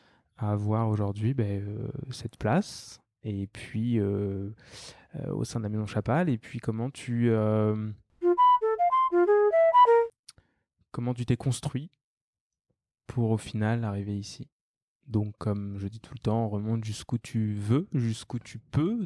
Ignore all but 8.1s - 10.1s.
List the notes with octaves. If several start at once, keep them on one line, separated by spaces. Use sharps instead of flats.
F4
B5
A4
F5
C6
F4
G#4
E5
B5
A#4